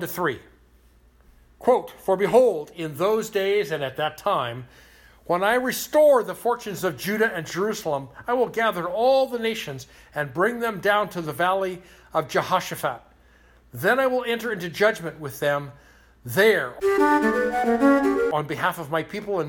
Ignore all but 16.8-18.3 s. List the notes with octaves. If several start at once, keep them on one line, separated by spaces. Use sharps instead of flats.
G4
D4
A3
B4
F#5
A#3
C#4
G4
A#4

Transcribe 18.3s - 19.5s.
on behalf of my people and